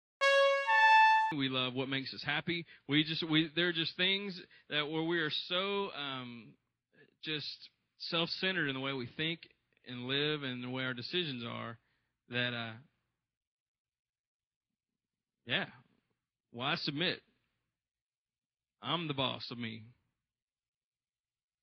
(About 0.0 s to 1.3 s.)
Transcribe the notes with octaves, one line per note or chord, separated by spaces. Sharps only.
C#5
A5